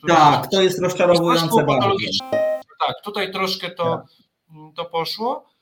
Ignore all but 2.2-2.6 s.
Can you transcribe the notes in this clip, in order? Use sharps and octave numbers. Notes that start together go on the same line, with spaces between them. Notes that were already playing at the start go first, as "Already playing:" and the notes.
Already playing: C4
D#5